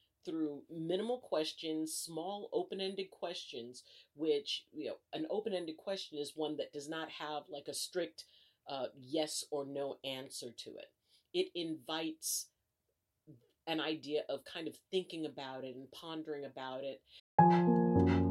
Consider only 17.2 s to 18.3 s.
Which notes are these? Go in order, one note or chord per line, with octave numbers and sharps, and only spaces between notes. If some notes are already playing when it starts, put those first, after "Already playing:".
F3 G#5
A#3
F#2